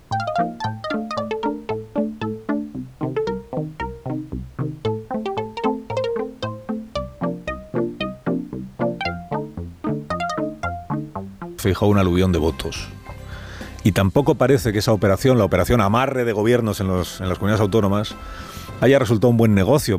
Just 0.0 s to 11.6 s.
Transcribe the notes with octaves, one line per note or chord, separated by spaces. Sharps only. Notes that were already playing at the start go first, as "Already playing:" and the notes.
A2 G5
F5
D#5
F3 A#3 D#4 F5
A5
A2 G5
D#5
A3 D4 F5
D#5
A2 D5
A4
A3 D4 A#4
A2 A4
A3 D4
A2 A4
A3 D4
C2
C3 D#3
A4
C2 A#4
C3 D#3
C2 A#4
C3 D#3
C2
C3 D#3
A2 A4
A3 C4
G4
A2 A4
A#4
A3 C4 A4
A2 A#4
C5
A#4
A3 C4
A2 C5
A3 C4
C2 D5
C3 F3 A#3 D4
C2 D#5
C3 F3 A#3 D4
C2 D#5
C3 F3 A#3 D4
C2
C3 F3 A#3 D4
G5
F2 F5
D3 A3 D#4
F2
D3 A3 D#4
F2 D#5
F5
D#5
D3 A3 D#4
F2 F5
D3 A3 D#4
G2
F3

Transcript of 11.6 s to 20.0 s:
Feijóo una aluvión de votos. Y tampoco parece que esa operación, la operación amarre de gobiernos en, los, en las comunidades autónomas, haya resultado un buen negocio